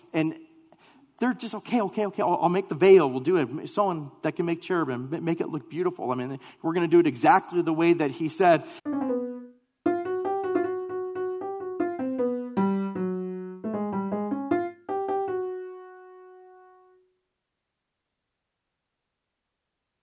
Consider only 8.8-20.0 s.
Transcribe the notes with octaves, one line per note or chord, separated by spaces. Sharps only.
D4
C#4
C4
B3
F4
F#4
G4
F#4
F4
F#4
F#4
F#4
G4
F#4
F4
C4
B3
G3
F#3
A3
G#3
G3
G#3
C#4
F4
G4
G4
F#4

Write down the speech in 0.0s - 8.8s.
And they're just okay, okay, okay. I'll, I'll, make the veil. We'll do it. Someone that can make cherubim, make it look beautiful. I mean, we're going to do it exactly the way that he said.